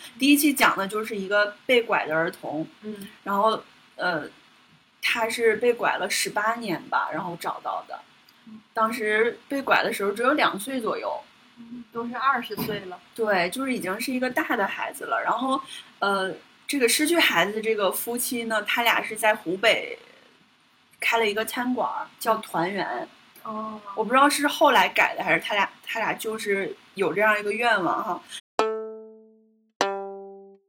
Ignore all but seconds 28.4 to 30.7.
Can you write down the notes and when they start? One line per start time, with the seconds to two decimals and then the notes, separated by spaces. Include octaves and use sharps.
28.59 A3
29.81 G3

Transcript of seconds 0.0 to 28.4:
第一期讲的就是一个被拐的儿童，嗯然后呃，他是被拐了十八年吧，然后找到的。当时被拐的时候只有两岁左右，嗯，都是二十岁了。对，就是已经是一个大的孩子了。然后，呃，这个失去孩子的这个夫妻呢，他俩是在湖北开了一个餐馆，叫团圆。哦，我不知道是后来改的，还是他俩他俩就是有这样一个愿望哈。